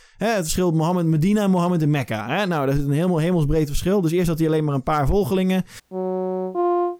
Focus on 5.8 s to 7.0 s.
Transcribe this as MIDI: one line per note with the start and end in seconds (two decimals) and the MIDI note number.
5.93 6.49 54
6.55 6.90 65